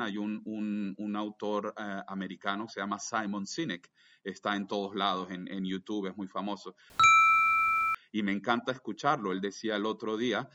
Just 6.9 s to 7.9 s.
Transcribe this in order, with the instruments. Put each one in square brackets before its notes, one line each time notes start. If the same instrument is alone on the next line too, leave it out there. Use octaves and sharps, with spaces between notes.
[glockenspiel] E6 D7